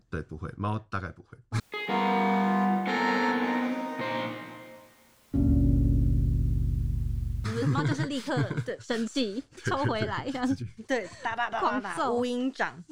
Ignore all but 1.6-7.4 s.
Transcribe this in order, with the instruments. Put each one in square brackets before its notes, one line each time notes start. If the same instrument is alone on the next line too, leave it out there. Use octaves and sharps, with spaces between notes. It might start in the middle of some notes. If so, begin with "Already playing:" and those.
[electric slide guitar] G#4
[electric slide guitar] G3 A#4 [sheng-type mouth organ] B3 F4
[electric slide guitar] B3 C4 A#4 [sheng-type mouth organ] A4 G#5 A#5
[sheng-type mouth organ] D#4
[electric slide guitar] A#2 C5
[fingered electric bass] G1 D2 A#2 C#4